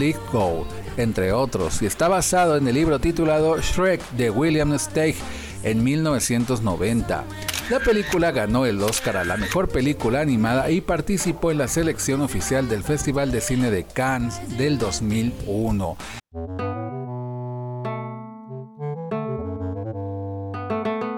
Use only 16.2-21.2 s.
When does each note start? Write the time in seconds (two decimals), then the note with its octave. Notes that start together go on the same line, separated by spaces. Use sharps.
16.34 E2
16.47 F#2
16.59 G2 B3
16.75 A2
16.90 C3
17.06 B2
17.85 A3
18.48 C3
18.79 D3
18.95 E3
19.11 D3 A3
19.27 C3
19.38 E2
19.43 F#2
19.58 F#2
19.75 G2
19.84 A2
19.93 G2
20.54 B3
20.70 A3
20.85 A3
21.01 B3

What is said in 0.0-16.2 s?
Lithgow, entre otros, y está basado en el libro titulado Shrek de William Steig en 1990. La película ganó el Oscar a la mejor película animada y participó en la selección oficial del Festival de Cine de Cannes del 2001.